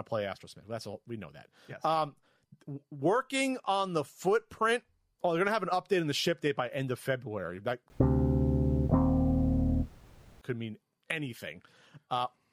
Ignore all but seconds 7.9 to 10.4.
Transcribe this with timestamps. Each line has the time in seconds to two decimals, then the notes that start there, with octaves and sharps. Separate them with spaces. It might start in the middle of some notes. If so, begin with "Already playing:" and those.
8.00 D2 C3
8.89 D#1 D#2 C4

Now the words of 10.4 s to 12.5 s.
could mean anything. Uh,